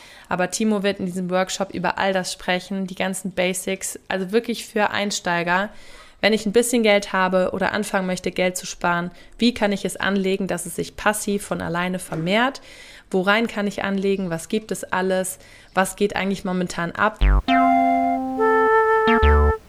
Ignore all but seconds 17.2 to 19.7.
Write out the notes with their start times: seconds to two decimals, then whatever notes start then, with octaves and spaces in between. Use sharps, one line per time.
17.21 G1
17.48 C4 F5
18.38 A4
19.07 A#3
19.23 D2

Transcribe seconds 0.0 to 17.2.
Aber Timo wird in diesem Workshop über all das sprechen, die ganzen Basics, also wirklich für Einsteiger, wenn ich ein bisschen Geld habe oder anfangen möchte, Geld zu sparen, wie kann ich es anlegen, dass es sich passiv von alleine vermehrt? Worein kann ich anlegen? Was gibt es alles? Was geht eigentlich momentan ab?